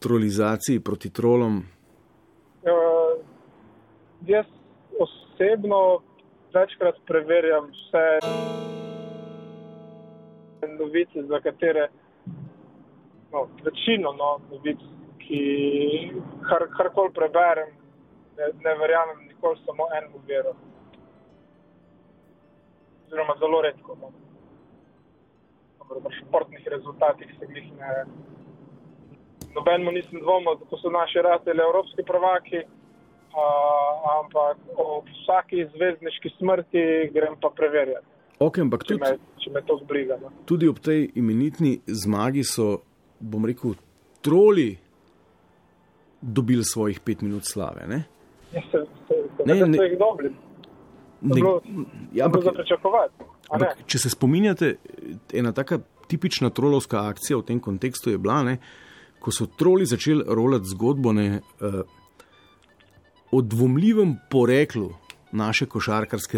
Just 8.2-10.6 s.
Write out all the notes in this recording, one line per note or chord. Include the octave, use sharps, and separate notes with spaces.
G#2 E3 A3 A#3 D#4 E4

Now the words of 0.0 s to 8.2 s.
trolizaciji, proti trolom. Uh, jaz osebno večkrat preverjam vse